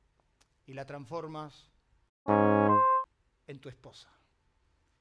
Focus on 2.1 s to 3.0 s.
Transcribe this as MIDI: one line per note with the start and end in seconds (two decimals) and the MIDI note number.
2.28 2.73 44
2.28 2.68 61
2.68 2.98 72